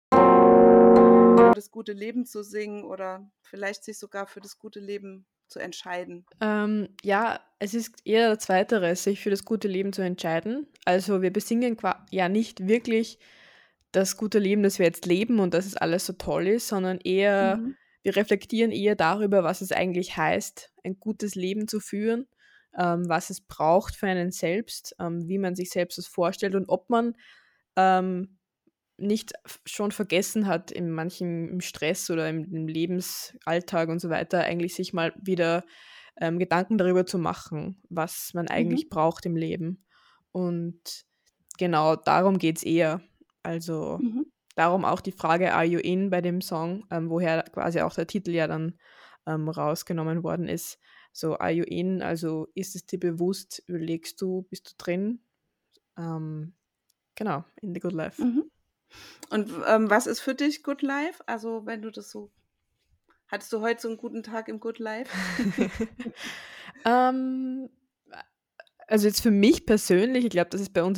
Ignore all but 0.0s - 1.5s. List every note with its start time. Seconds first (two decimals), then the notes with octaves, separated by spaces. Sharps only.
0.12 A#2 F#3 C4
0.96 C4
1.37 A#3